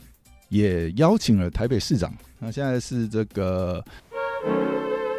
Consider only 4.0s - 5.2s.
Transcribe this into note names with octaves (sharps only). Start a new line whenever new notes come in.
A#4 C#5
D#3 F#3 A3 C#4 A4 C5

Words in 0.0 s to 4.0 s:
也邀请了台北市长，那现在是这个